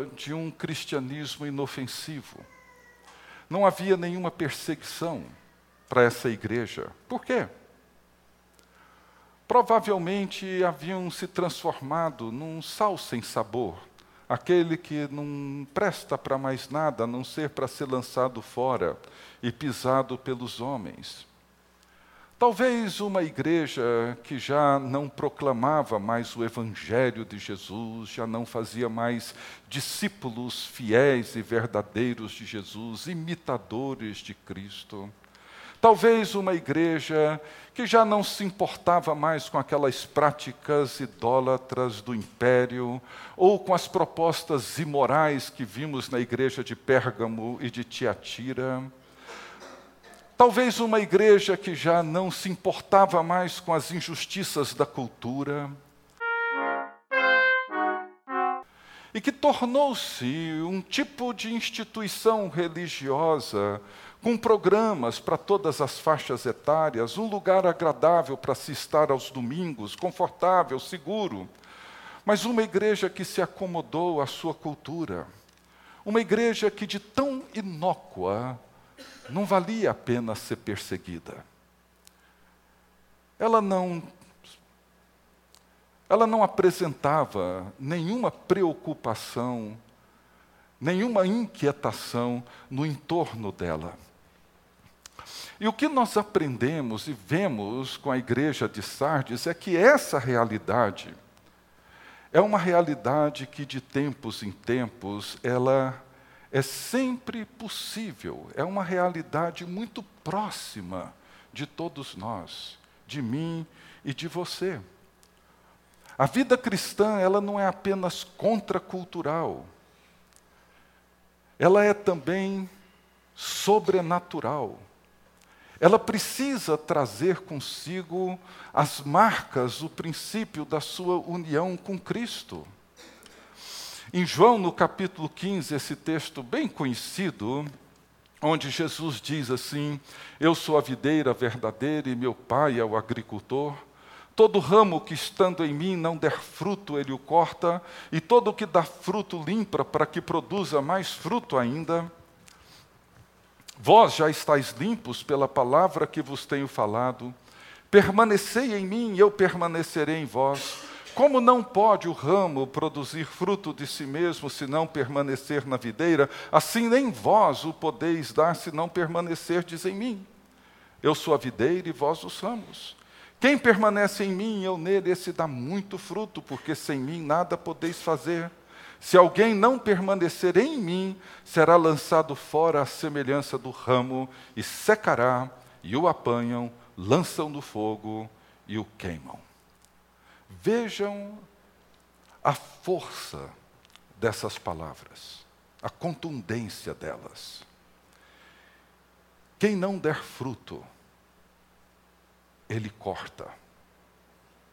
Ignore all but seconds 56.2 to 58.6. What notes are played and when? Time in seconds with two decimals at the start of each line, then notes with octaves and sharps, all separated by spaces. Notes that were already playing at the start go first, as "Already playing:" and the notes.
Already playing: A#4
56.53 G#3 C#4 F4
57.12 G#3 C4 F4 C5
57.70 G#3 D#4 F#4
58.28 C4 F#4